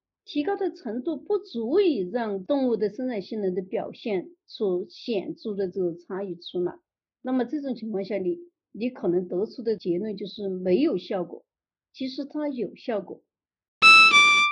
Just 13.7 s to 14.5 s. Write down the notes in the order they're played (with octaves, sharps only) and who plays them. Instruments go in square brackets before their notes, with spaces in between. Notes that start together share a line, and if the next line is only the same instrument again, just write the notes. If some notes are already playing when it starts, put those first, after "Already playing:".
[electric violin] E6
D6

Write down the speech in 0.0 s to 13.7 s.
提高的程度不足以让动物的生产性能的表现出显著的这种差异出来。那么这种情况下，你你可能得出的结论就是没有效果。其实它有效果，